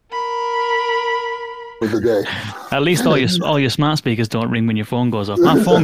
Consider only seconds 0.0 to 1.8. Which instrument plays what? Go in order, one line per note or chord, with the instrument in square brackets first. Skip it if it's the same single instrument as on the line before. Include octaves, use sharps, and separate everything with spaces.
[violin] A#4 B5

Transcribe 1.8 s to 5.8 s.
of the day. At least all your all your smart speakers don't ring when your phone goes off. My phone